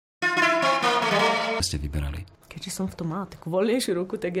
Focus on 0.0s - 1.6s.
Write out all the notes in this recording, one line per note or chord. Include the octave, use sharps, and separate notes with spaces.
F4
F4
E4
C4
A#3
A3
G3
A3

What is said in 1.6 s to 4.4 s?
ste vyberali? Keďže som v tom mala takú voľnejšiu ruku, tak